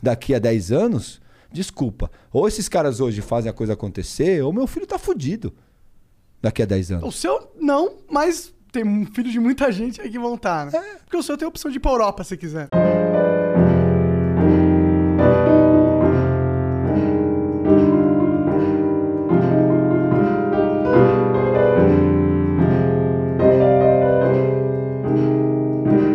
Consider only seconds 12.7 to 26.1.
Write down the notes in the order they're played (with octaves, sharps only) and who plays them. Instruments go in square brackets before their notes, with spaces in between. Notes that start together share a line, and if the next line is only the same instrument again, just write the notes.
[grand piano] G2 F3 G#3 C5 D#5
B4 D5
F2 C3 F3 G#3
F2 D#3 G3
B2 B4 D5
G3
D#4
D#4
F2 C3 F3 F4
G2 D#3 G#3
G2 D3 G3 D#4 G4
F4
F4
G2 D#3 G3
C3 F3 G#3 F4
D#4
F4
F4
G#2 G3 F4
D#4 G4
B4
B2 F4 G#4
G3
G#4 C5
B4 D5
F2 D3 G3
C3 F3 G#3
C3 G3 C5 D#5
D5 F5
C5 D#5
B4 D5
C3 G3 G#4 C5
C3 D#3 G#3
G#2 D#3 G3 D#4